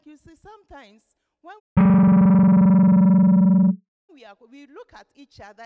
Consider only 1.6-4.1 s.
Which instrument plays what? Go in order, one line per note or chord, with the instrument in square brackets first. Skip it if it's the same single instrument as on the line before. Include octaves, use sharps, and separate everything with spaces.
[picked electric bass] F#3 G#3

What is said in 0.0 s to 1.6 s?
you see sometimes when